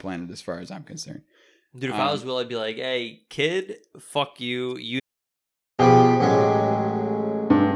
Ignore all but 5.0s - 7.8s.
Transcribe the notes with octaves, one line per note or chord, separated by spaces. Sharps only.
B2 F3 G4 G#4 G5 B5
A1 F#3 G#3
G2